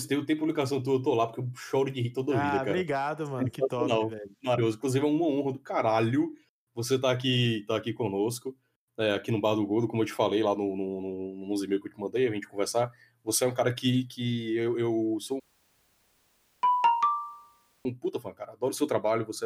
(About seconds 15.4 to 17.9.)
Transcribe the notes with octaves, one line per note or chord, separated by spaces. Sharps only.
B5
A#5
D6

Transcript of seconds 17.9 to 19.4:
um puta fã, cara. Adoro o seu trabalho, você